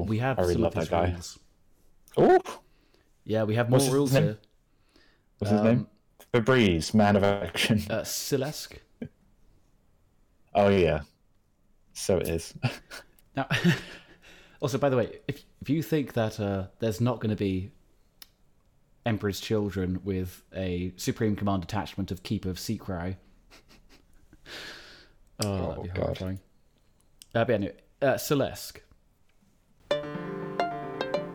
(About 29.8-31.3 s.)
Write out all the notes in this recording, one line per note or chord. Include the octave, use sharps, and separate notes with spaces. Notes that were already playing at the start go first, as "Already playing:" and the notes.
D3 D5
D3
F3
G3
F3
D#3 F5
D3
C3
D3
C5
F3 D5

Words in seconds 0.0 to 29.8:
We have I really love that guy. Oh, Yeah, we have more What's rules here. what's his Um, name? Febreze, man of action. Uh, Syll'Esske. Oh yeah, so it is. Now, also, by the way, if if you think that uh, there's not going to be Emperor's Children with a Supreme Command detachment of Keeper of Seacry, oh, that'd be God. horrifying. Uh, but anyway, uh, Syll'Esske.